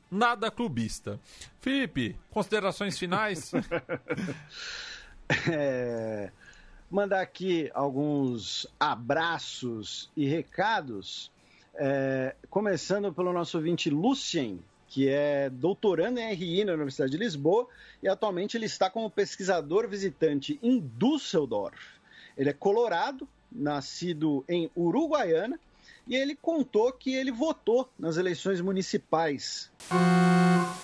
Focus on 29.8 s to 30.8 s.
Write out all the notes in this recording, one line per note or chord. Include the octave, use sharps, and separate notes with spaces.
F3 F#4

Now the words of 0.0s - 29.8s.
nada clubista. Felipe, considerações finais? é mandar aqui alguns abraços e recados, é, começando pelo nosso ouvinte Lucien, que é doutorando em RI na Universidade de Lisboa e atualmente ele está como pesquisador visitante em Düsseldorf. Ele é colorado, nascido em Uruguaiana, e ele contou que ele votou nas eleições municipais